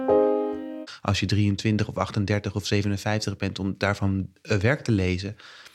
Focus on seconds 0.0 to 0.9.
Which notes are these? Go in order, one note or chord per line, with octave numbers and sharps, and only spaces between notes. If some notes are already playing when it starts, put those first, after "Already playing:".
Already playing: C4
D#4 G#4 C5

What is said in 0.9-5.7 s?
als je 23 of 38 of 57 bent, om daarvan eh, werk te lezen.